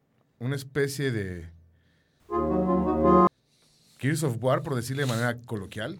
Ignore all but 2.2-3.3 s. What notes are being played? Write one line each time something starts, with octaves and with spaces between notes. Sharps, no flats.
D#2 F4 G#4
F#3 D#4 F#4
D#2 C#4 F4
D#2 D#4 F#4
F#3 F4 G#4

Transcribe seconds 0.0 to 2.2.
una especie de